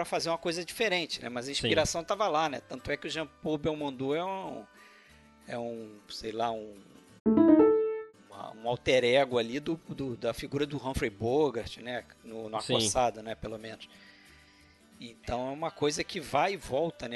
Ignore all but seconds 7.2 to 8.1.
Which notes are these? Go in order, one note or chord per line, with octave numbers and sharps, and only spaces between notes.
A3
E4
D#4
A4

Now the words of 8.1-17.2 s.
um alter ego ali do, do- da figura do Humphrey Bogart, né? No, no. Acossado, né? Pelo menos. Então é uma coisa que vai e volta, né?